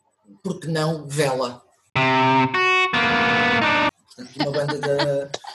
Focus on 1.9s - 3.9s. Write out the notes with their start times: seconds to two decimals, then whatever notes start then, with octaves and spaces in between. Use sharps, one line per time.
1.96 C3
2.54 F#4
2.94 A#3 B3
3.62 D4 D#4